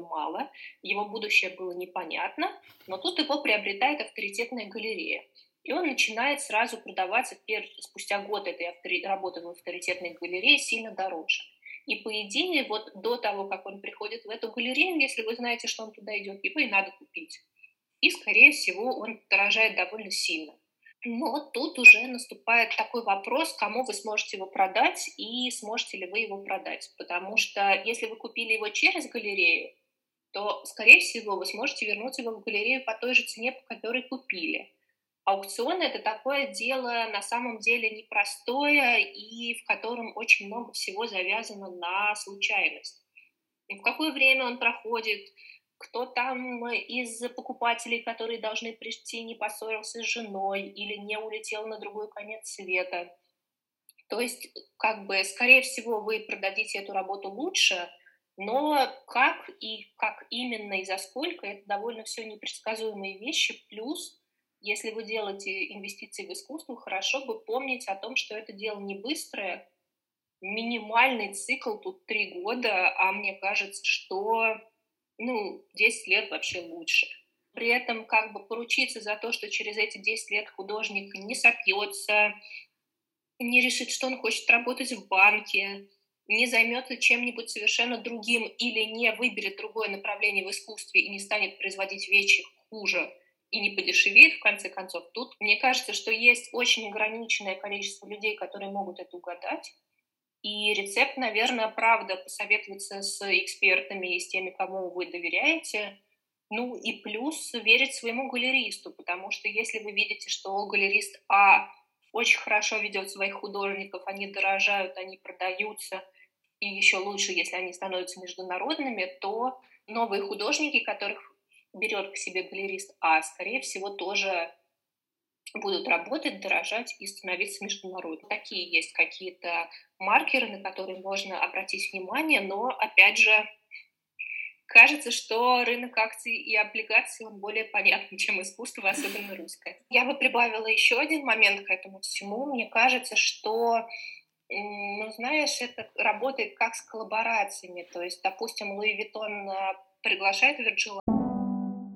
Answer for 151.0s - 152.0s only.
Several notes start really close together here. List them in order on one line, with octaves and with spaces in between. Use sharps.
A3 C4 G3 B3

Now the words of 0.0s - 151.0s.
мало, его будущее было непонятно, но тут его приобретает авторитетная галерея. И он начинает сразу продаваться спустя год этой автори... работы в авторитетной галерее сильно дороже. И по идее, вот до того, как он приходит в эту галерею, если вы знаете, что он туда идет, его и надо купить. И, скорее всего, он дорожает довольно сильно. Но тут уже наступает такой вопрос, кому вы сможете его продать и сможете ли вы его продать. Потому что если вы купили его через галерею, то, скорее всего, вы сможете вернуть его в галерею по той же цене, по которой купили. Аукцион— это такое дело на самом деле непростое и в котором очень много всего завязано на случайность. И в какое время он проходит, кто там из покупателей, которые должны прийти, не поссорился с женой или не улетел на другой конец света. То есть, как бы, скорее всего, вы продадите эту работу лучше, но как и как именно и за сколько, это довольно все непредсказуемые вещи. Плюс, если вы делаете инвестиции в искусство, хорошо бы помнить о том, что это дело не быстрое, минимальный цикл тут три года, а мне кажется, что ну, 10 лет вообще лучше. При этом как бы поручиться за то, что через эти 10 лет художник не сопьется, не решит, что он хочет работать в банке, не займется чем-нибудь совершенно другим или не выберет другое направление в искусстве и не станет производить вещи хуже и не подешевеет в конце концов. Тут мне кажется, что есть очень ограниченное количество людей, которые могут это угадать. И рецепт, наверное, правда, посоветоваться с экспертами и с теми, кому вы доверяете. Ну и плюс верить своему галеристу, потому что если вы видите, что галерист А очень хорошо ведет своих художников, они дорожают, они продаются, и еще лучше, если они становятся международными, то новые художники, которых берет к себе галерист А, скорее всего, тоже будут работать, дорожать и становиться международными. Такие есть какие-то маркеры, на которые можно обратить внимание, но, опять же, кажется, что рынок акций и облигаций он более понятный, чем искусство, особенно русское. Я бы прибавила еще один момент к этому всему. Мне кажется, что ну, знаешь, это работает как с коллаборациями. То есть, допустим, Louis Vuitton приглашает Вирджил